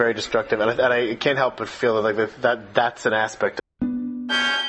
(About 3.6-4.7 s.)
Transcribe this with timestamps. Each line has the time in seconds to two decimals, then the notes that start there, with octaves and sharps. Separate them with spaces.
3.82 B3 D4
4.30 C#4 G6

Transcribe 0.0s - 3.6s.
very destructive, and I, and I can't help but feel like that, that that's an aspect